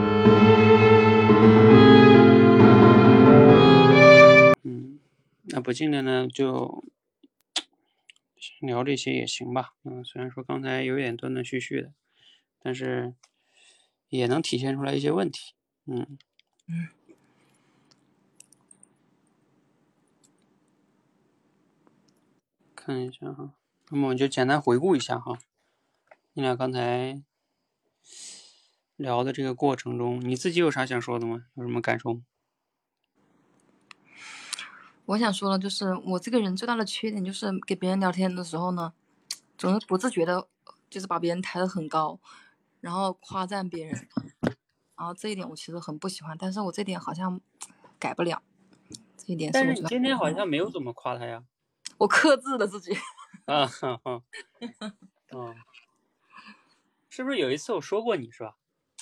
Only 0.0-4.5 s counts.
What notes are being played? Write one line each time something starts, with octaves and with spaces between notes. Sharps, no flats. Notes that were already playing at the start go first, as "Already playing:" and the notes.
Already playing: G#2 A4
G#2
A2
A2
G#2
A2
B2
A2 C3 G#4
F4
G#2 B2
G#2 B2
A2 C3
B2 D3
C3 E3 G#4
D5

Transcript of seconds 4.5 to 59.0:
嗯，那不进来呢，就聊这些也行吧。嗯，虽然说刚才有点断断续续的，但是也能体现出来一些问题。嗯嗯，看一下哈，那么我就简单回顾一下哈，你俩刚才聊的这个过程中，你自己有啥想说的吗？有什么感受？我想说的就是我这个人最大的缺点就是给别人聊天的时候呢，总是不自觉的，就是把别人抬得很高，然后夸赞别人，然后这一点我其实很不喜欢，但是我这点好像改不了，这一点是但是今天好像没有怎么夸他呀。我克制了自己。啊哈哈，嗯，是不是有一次我说过你是吧？